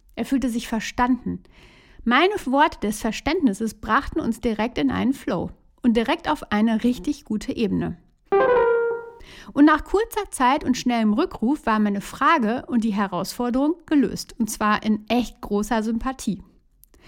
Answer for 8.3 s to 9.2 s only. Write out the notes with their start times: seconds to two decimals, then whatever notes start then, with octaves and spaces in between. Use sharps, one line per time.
8.32 G4
8.40 C5
8.48 B4
8.56 A#4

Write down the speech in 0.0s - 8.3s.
Er fühlte sich verstanden. Meine Worte des Verständnisses brachten uns direkt in einen Flow und direkt auf eine richtig gute Ebene.